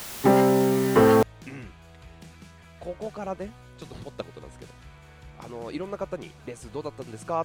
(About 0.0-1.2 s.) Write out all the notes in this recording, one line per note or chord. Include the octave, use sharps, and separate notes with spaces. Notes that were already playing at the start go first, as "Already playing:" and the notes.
C3 G3 C4
A2 A3 C4